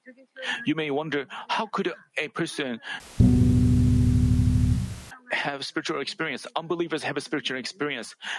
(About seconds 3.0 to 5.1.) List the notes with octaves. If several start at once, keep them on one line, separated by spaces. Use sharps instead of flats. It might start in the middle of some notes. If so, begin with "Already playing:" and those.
D1 G2 B2 F#3